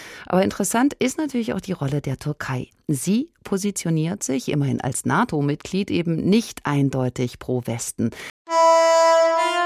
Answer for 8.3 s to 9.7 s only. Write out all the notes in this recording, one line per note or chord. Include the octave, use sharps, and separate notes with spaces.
E4
F4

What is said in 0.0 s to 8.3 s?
Aber interessant ist natürlich auch die Rolle der Türkei. Sie positioniert sich immerhin als NATO-Mitglied eben nicht eindeutig pro Westen,